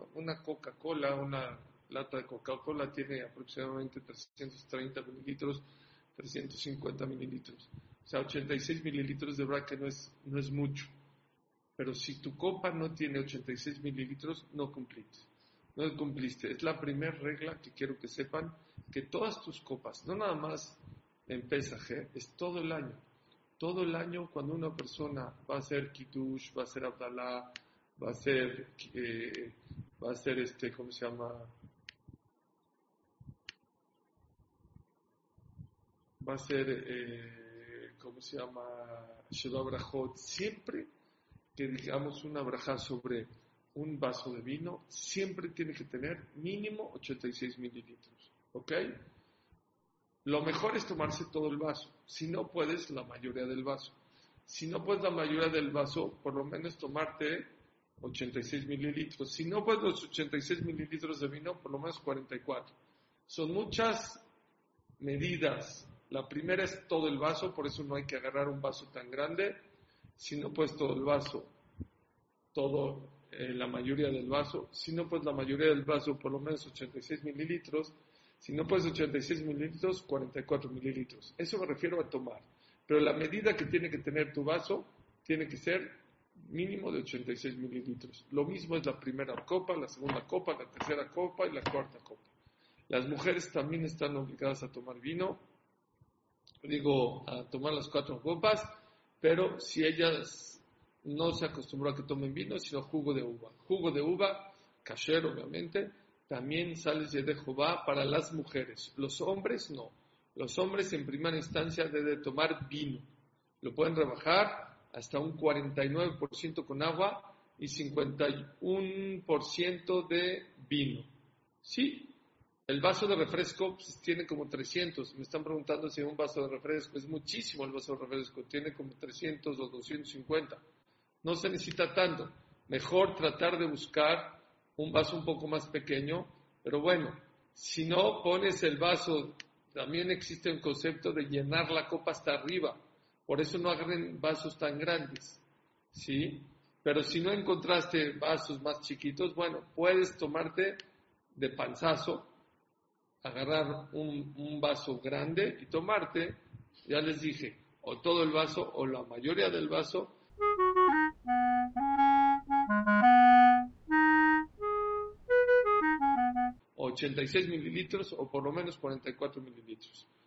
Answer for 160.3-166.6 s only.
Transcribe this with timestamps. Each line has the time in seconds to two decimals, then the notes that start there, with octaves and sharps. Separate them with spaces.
160.40 G#4
160.58 F#4
160.75 F#4
160.88 C#4
160.93 D#4
161.27 B3
161.76 B3
161.80 C#4
161.97 C#4
162.50 C#4
162.68 G#3
162.85 G#3
163.02 B3
163.90 D#4
164.60 G#4
165.30 B4
165.47 B4
165.65 G#4
165.82 D#4
166.00 C#4
166.16 B3
166.35 B3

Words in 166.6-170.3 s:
86 mililitros o por lo menos 44 mililitros.